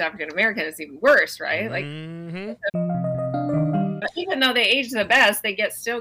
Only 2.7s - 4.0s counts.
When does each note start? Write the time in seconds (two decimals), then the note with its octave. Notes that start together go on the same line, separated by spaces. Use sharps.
2.74 F3 D#5
2.89 C3 F5
3.04 D#5
3.14 C3 D#5
3.34 D4 F5
3.49 D5
3.53 D#3 D#5
3.73 G3 F5